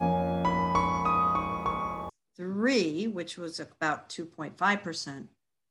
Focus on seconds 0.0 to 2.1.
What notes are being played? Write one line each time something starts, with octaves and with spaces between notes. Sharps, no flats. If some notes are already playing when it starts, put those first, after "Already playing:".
Already playing: F2 F3 A#3 C#4 G#5
B5
C#6
D#6
C#6
C#6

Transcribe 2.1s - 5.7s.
three, which was about 2.5%